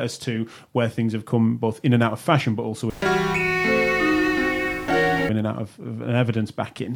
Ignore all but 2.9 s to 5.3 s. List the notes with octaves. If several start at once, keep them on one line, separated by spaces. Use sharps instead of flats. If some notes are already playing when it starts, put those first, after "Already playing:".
E3 G3 F#4 F6 G#6
F#4 C#7 D#7 E7
A3 C4 A4 C5
D#4
C4
E3 C#4 D4 F4 A#4 F#5 A#6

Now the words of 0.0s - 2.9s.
uh, as to where things have come both in and out of fashion, but also